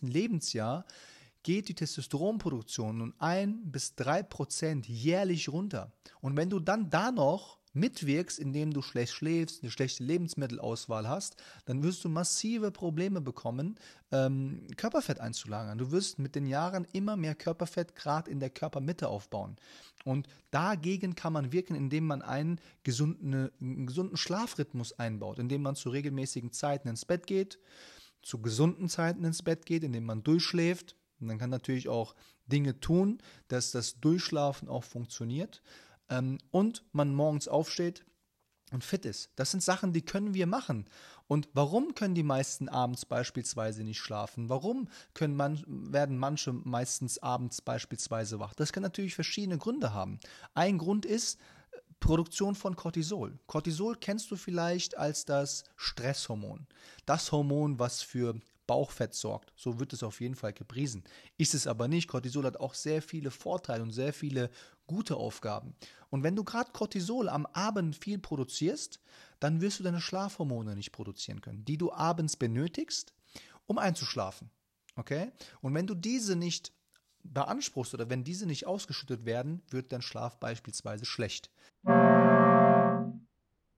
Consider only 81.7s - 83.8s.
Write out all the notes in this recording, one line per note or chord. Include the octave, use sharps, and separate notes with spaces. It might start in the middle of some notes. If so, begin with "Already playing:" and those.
C3 F3 F#3 A3 A#3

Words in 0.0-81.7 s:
Lebensjahr geht die Testosteronproduktion um ein bis drei Prozent jährlich runter. Und wenn du dann da noch mitwirkst, indem du schlecht schläfst, eine schlechte Lebensmittelauswahl hast, dann wirst du massive Probleme bekommen, ähm, Körperfett einzulagern. Du wirst mit den Jahren immer mehr Körperfett gerade in der Körpermitte aufbauen. Und dagegen kann man wirken, indem man einen gesunden, einen gesunden Schlafrhythmus einbaut, indem man zu regelmäßigen Zeiten ins Bett geht, zu gesunden Zeiten ins Bett geht, indem man durchschläft. Man kann natürlich auch Dinge tun, dass das Durchschlafen auch funktioniert ähm, und man morgens aufsteht und fit ist. Das sind Sachen, die können wir machen. Und warum können die meisten abends beispielsweise nicht schlafen? Warum können man, werden manche meistens abends beispielsweise wach? Das kann natürlich verschiedene Gründe haben. Ein Grund ist, äh, Produktion von Cortisol. Cortisol kennst du vielleicht als das Stresshormon. Das Hormon, was für Bauchfett sorgt. So wird es auf jeden Fall gepriesen. Ist es aber nicht. Cortisol hat auch sehr viele Vorteile und sehr viele gute Aufgaben. Und wenn du gerade Cortisol am Abend viel produzierst, dann wirst du deine Schlafhormone nicht produzieren können, die du abends benötigst, um einzuschlafen. Okay? Und wenn du diese nicht beanspruchst oder wenn diese nicht ausgeschüttet werden, wird dein Schlaf beispielsweise schlecht.